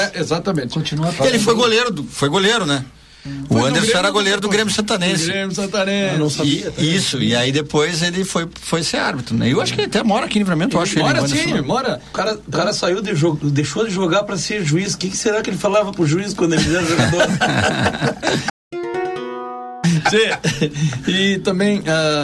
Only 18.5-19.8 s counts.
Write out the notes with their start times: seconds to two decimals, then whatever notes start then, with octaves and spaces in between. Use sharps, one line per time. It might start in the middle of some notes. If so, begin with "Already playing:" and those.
18.72 F4
18.83 A#4
18.94 F#4
19.05 F#4
19.16 B3